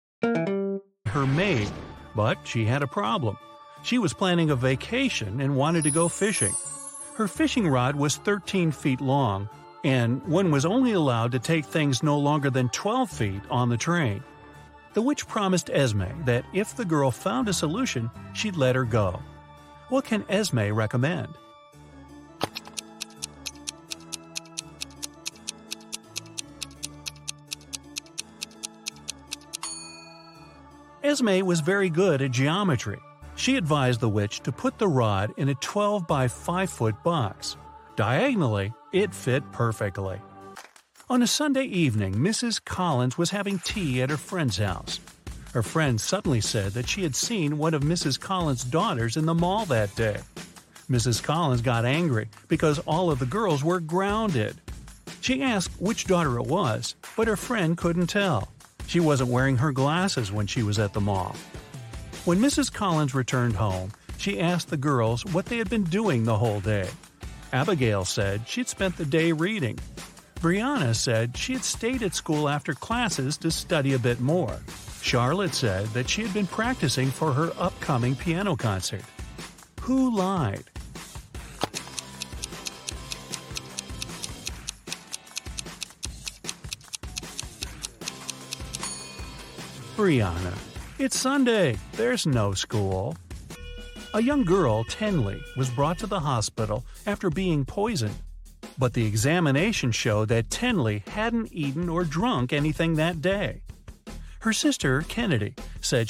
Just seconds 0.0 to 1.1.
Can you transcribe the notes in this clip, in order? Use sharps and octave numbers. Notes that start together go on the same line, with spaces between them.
A#3
E3
G3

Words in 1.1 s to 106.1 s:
her maid, but she had a problem. She was planning a vacation and wanted to go fishing. Her fishing rod was 13 feet long, and one was only allowed to take things no longer than 12 feet on the train. The witch promised Esme that if the girl found a solution, she'd let her go. What can Esme recommend? Esme was very good at geometry. She advised the witch to put the rod in a 12 by 5 foot box. Diagonally, it fit perfectly. On a Sunday evening, Mrs. Collins was having tea at her friend's house. Her friend suddenly said that she had seen one of Mrs. Collins' daughters in the mall that day. Mrs. Collins got angry because all of the girls were grounded. She asked which daughter it was, but her friend couldn't tell. She wasn't wearing her glasses when she was at the mall. When Mrs. Collins returned home, she asked the girls what they had been doing the whole day. Abigail said she'd spent the day reading. Brianna said she had stayed at school after classes to study a bit more. Charlotte said that she had been practicing for her upcoming piano concert. Who lied? Brianna. It's Sunday. There's no school. A young girl, Tenley, was brought to the hospital after being poisoned. But the examination showed that Tenley hadn't eaten or drunk anything that day. Her sister, Kennedy, said